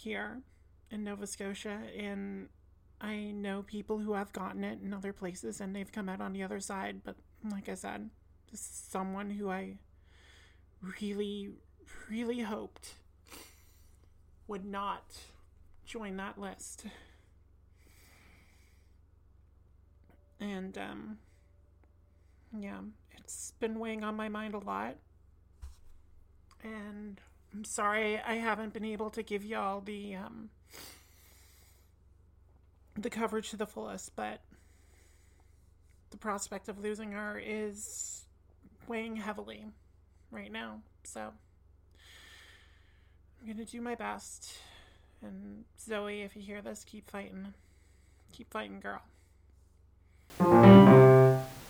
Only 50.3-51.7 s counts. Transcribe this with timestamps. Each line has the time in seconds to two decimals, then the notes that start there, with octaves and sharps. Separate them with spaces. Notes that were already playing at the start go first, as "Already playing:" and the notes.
50.40 F3
50.52 A#2
50.63 G3
50.75 C#3
50.86 C3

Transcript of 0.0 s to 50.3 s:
here in Nova Scotia, and I know people who have gotten it in other places and they've come out on the other side. But like I said, this is someone who I really, really hoped would not join that list. And, um, yeah, it's been weighing on my mind a lot. And I'm sorry I haven't been able to give y'all the, um, the coverage to the fullest, but the prospect of losing her is weighing heavily right now. So I'm to do my best And Zoe, if you hear this, keep fighting. Keep fighting, girl.